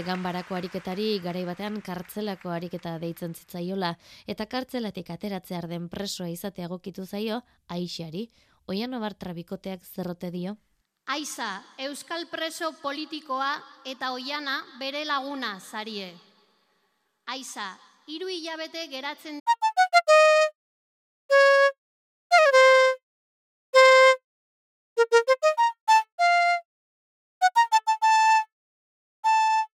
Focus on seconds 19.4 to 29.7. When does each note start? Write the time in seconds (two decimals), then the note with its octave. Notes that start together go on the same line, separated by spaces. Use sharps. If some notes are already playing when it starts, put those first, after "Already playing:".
19.47 A#5
19.62 A5
19.77 F#5
19.93 F5
20.08 D#5
21.30 C#5
22.31 F5
22.38 D#5
22.46 C#5
22.52 C5
23.74 C5
24.97 A#4
25.12 A#4
25.28 C5
25.42 D#5
25.58 A#5
25.88 A5
26.19 F5
27.42 F#5
27.56 A#5
27.72 A5
27.87 A5
28.02 A5
29.24 A5